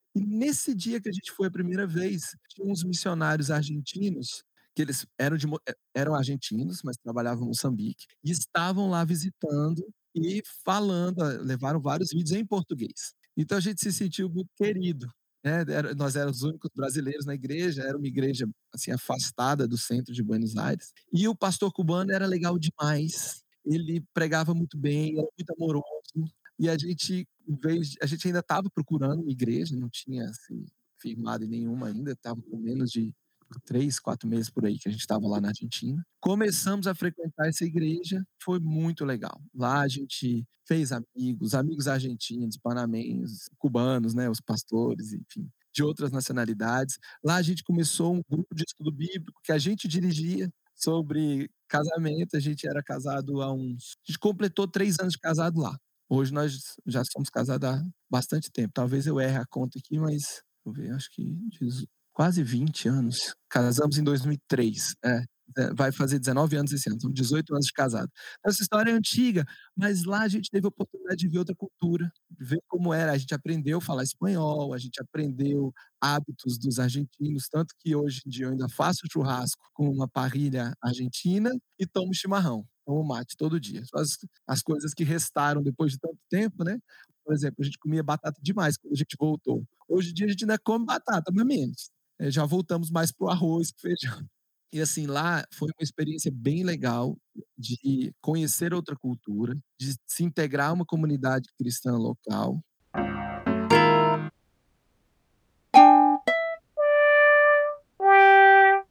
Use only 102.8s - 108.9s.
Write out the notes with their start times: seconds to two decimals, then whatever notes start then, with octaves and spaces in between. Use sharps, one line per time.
102.94 G#1 C#2
103.46 F#2 A3
103.70 A#2 D#3 G#3 E4 F4 A#4
105.74 D4 G5 G#5
106.27 E5
106.79 D5
108.02 G4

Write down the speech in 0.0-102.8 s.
E nesse dia que a gente foi a primeira vez, tinha uns missionários argentinos que eles eram, de, eh, eram argentinos, mas trabalhavam em Moçambique, e estavam lá visitando e falando, eh, levaram vários vídeos em português. Então a gente se sentiu muito querido. Né? nós éramos os únicos brasileiros na igreja, era uma igreja assim afastada do centro de Buenos Aires. E o pastor cubano era legal demais. Ele pregava muito bem, era muito amoroso. E a gente, a gente ainda estava procurando uma igreja, não tinha assim, firmado em nenhuma ainda, estava com menos de três, quatro meses por aí que a gente estava lá na Argentina. Começamos a frequentar essa igreja, foi muito legal. Lá a gente fez amigos, amigos argentinos, panamenhos, cubanos, né, os pastores, enfim, de outras nacionalidades. Lá a gente começou um grupo de estudo bíblico que a gente dirigia sobre casamento. A gente era casado há uns. A gente completou três anos de casado lá. Hoje nós já somos casados há bastante tempo. Talvez eu erre a conta aqui, mas vou ver, acho que quase 20 anos. Casamos em 2003. É, é, vai fazer 19 anos esse ano, são 18 anos de casado. Essa história é antiga, mas lá a gente teve a oportunidade de ver outra cultura, de ver como era. A gente aprendeu a falar espanhol, a gente aprendeu hábitos dos argentinos, tanto que hoje em dia eu ainda faço churrasco com uma parrilha argentina e tomo chimarrão, tomo mate todo dia. As, as coisas que restaram depois de tanto tempo, né? Por exemplo, a gente comia batata demais quando a gente voltou. Hoje em dia a gente ainda come batata, mas menos. É, já voltamos mais para o arroz e feijão. E assim, lá foi uma experiência bem legal de conhecer outra cultura, de se integrar a uma comunidade cristã local